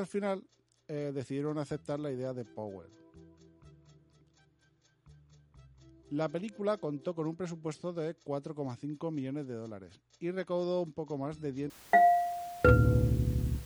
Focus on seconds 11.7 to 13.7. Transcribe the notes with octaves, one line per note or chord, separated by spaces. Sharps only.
F5
D1 B1 B4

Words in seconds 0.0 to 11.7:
al final eh, decidieron aceptar la idea de Powell. La película contó con un presupuesto de 4,5 millones de dólares y recaudó un poco más de 10